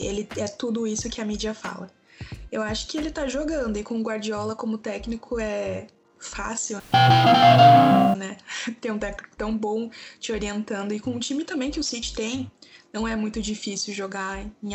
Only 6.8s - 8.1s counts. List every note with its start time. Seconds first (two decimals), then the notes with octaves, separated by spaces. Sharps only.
6.94 B2 G5
7.10 E4 G5
7.26 B3 F5
7.34 G5
7.42 B2 F5
7.51 E5
7.58 D3 F5
7.74 C4
7.91 G3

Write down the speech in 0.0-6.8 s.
ele é tudo isso que a mídia fala. Eu acho que ele tá jogando e com o Guardiola como técnico é fácil,